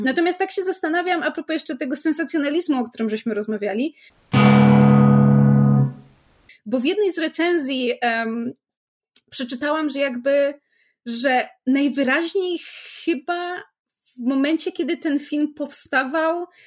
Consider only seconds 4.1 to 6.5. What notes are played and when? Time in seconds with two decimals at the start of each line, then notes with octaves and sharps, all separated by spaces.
4.34 C#3 G#3 B3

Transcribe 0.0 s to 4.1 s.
Natomiast tak się zastanawiam a propos jeszcze tego sensacjonalizmu, o którym żeśmy rozmawiali,